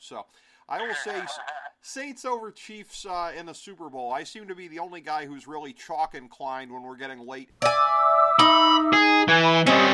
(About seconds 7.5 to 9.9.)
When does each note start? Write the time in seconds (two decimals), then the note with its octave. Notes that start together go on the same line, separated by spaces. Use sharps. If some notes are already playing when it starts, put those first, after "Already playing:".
7.62 D5 E5 G#5 D6 E6
8.39 D#4 B5
8.93 G#4
9.28 E3 G#5 F#6 G#6
9.42 E5 G#5 B5
9.67 G3 C4 C#4 G4 D#5 D#6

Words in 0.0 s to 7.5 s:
So I will say Saints over Chiefs uh, in the Super Bowl. I seem to be the only guy who's really chalk inclined when we're getting late